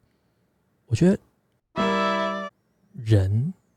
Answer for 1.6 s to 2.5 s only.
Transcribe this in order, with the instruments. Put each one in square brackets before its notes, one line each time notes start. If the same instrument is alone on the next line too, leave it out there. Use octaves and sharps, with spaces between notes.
[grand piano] G3 A#4 [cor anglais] E4 [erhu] D5 [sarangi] E5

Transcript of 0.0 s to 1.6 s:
我觉得